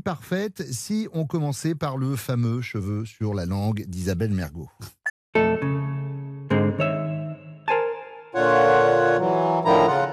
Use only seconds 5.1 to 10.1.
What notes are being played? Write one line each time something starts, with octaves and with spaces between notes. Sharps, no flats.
B1 F2 A3 A4
C#3
G#2 D3 G#3 C4
D#3 C#5 E5
A#4 C5 G#5 A5
A#2 D3 F4 C#5 F#5
E3 F#3
A2 D3 D#3 F3 E4 A#5
C#3 F4 F#5